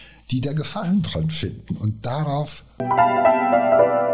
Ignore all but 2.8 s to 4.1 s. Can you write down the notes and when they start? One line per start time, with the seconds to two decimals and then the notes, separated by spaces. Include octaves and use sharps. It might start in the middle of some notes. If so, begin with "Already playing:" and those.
Already playing: B2 G3 B3 E5 G5
2.91 B5
2.97 F5 A5
3.17 F5
3.25 E5 G5
3.52 D5 F5
3.72 E5
3.79 B4 D5